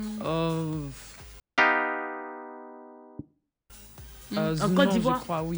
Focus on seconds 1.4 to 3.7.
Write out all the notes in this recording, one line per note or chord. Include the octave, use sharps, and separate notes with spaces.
B3 D#4 G4 F5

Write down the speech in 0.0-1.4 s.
Euh,